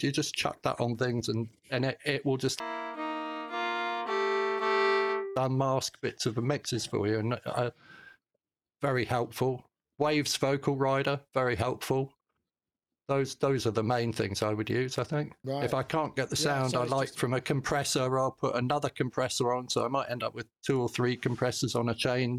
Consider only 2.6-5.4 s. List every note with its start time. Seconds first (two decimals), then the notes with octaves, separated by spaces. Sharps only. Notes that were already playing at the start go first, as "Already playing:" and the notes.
Already playing: A#3 E4
2.96 A#3 D#4
3.51 A#3 F4
4.06 A3 G4
4.61 A3 G4